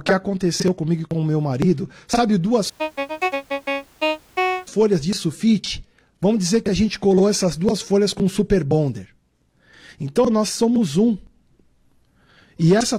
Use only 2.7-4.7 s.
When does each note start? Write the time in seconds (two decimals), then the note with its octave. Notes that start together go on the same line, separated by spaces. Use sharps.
2.80 D#4
2.98 C#4
3.10 D#4
3.22 F#4
3.33 C#4
3.51 C#4
3.67 C#4
4.02 D#4
4.37 F#4